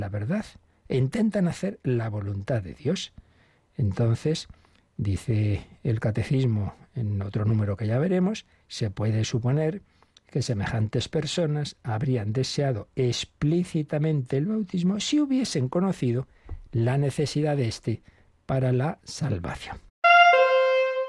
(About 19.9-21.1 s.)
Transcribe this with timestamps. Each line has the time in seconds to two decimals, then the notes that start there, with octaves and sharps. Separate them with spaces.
20.04 F5
20.33 C5